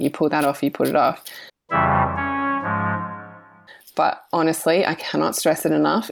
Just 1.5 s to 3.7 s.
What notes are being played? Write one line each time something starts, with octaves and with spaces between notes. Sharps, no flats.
F2 C#3 E3 G3 E4 E5
C#4 C#5
G#2 F3 G#3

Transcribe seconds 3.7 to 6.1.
But honestly, I cannot stress it enough.